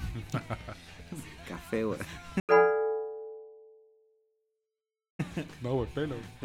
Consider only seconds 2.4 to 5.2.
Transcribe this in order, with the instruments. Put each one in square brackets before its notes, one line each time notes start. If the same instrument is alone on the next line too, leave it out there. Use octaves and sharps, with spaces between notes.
[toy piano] A4 B4 D5 F#5 G#5 B5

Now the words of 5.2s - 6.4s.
No, por pelo.